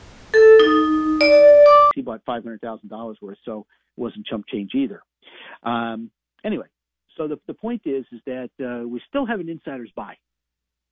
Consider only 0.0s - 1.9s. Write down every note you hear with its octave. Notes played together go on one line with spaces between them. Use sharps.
A4
D#4
D5
D6